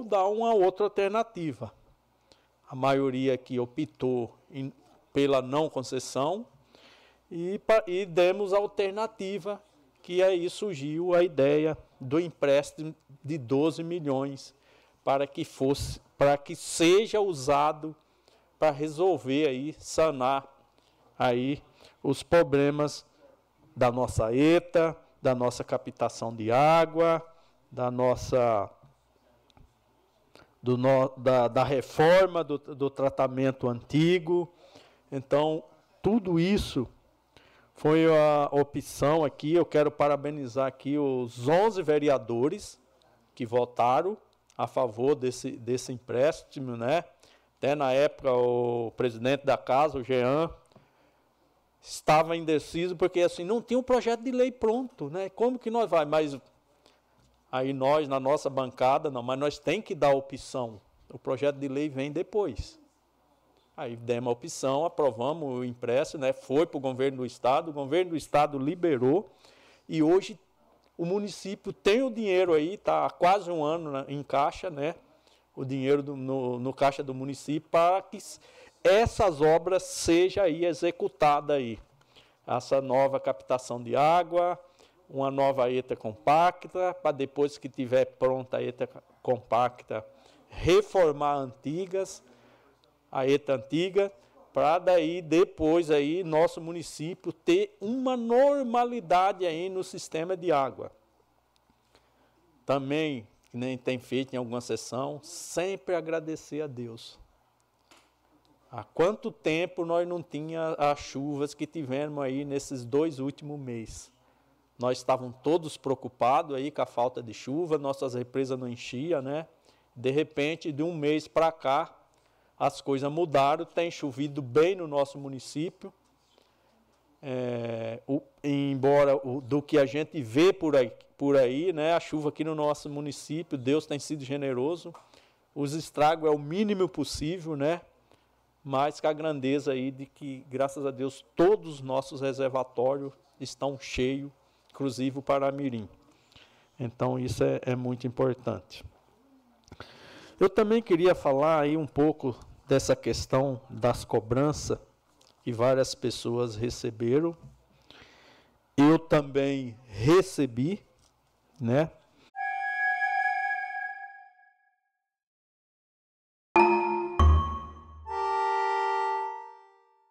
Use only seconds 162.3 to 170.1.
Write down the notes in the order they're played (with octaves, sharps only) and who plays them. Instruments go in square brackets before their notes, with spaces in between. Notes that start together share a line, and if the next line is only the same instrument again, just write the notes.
[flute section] F#5 G5 G#6
[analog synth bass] F4 [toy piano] A5 A#5
[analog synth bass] D#2 [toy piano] C#6
[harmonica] G4 A#4 A5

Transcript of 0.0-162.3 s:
dar uma outra alternativa. A maioria aqui optou em, pela não concessão e, e demos a alternativa, que aí surgiu a ideia do empréstimo de 12 milhões para que fosse, para que seja usado para resolver aí, sanar aí os problemas da nossa ETA, da nossa captação de água, da nossa do no, da, da reforma do, do tratamento antigo, Então, tudo isso foi a opção aqui. Eu quero parabenizar aqui os 11 vereadores que votaram a favor desse, desse empréstimo, né? Até na época o presidente da casa, o Jean, estava indeciso porque assim não tinha um projeto de lei pronto, né? Como que nós vai? Mas aí nós na nossa bancada, não, mas nós tem que dar opção. O projeto de lei vem depois. Aí demos a opção, aprovamos o empréstimo, né? Foi para o governo do estado, o governo do estado liberou e hoje o município tem o dinheiro aí, está há quase um ano em caixa, né? O dinheiro do, no, no caixa do município para que essas obras sejam aí executadas aí. Essa nova captação de água, uma nova ETA compacta, para depois que tiver pronta a ETA compacta, reformar antigas a ETA antiga, para daí depois aí nosso município ter uma normalidade aí no sistema de água. Também, que nem tem feito em alguma sessão, sempre agradecer a Deus. Há quanto tempo nós não tinha as chuvas que tivemos aí nesses dois últimos meses? Nós estávamos todos preocupados aí com a falta de chuva, nossas represas não enchiam, né? De repente, de um mês para cá, as coisas mudaram, tem chovido bem no nosso município. É, o, embora o, do que a gente vê por aí, por aí, né, a chuva aqui no nosso município, Deus tem sido generoso. Os estragos é o mínimo possível, né? Mas com a grandeza aí de que, graças a Deus, todos os nossos reservatórios estão cheios, inclusive o Paramirim. Então isso é, é muito importante. Eu também queria falar aí um pouco dessa questão das cobranças que várias pessoas receberam. Eu também recebi, né?